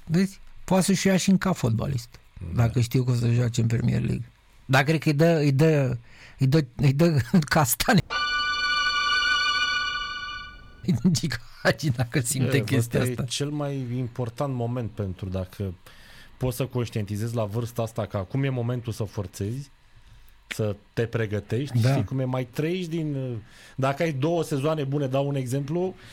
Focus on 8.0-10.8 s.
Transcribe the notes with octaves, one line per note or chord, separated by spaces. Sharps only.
D6 F#6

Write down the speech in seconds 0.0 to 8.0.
vezi, poate să-și ia și în ca fotbalist, da. dacă știu că o să joace în Premier League. Dar cred că îi dă, îi dă, îi dă, îi dă castane